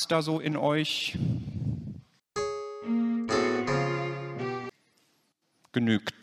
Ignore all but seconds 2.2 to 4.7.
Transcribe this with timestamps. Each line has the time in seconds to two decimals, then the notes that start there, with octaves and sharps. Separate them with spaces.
2.36 G#4 C#5
2.84 A#3
3.29 A2 B3 C4 F#4 G#4 A4
3.67 C#3 F3 F4
4.34 B2 G4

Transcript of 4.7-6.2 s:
Genügt,